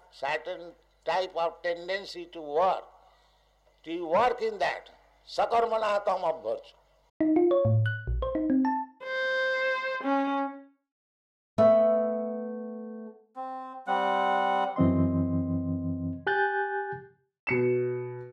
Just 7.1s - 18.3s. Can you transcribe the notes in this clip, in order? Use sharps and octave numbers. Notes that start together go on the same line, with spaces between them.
D#4
F4
C#5
A2
F#6
A#1
C5
D#4
C4
A5
C5
C#4
A3 B3 E5
C4
G3 C4 F#5
F#2 E3 C4 D#5 C6
G4 G#5 F#6 G6 A6
B2 C#7 E7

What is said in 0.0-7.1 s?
certain type of tendency to work. to work in that. Sakarmana tam.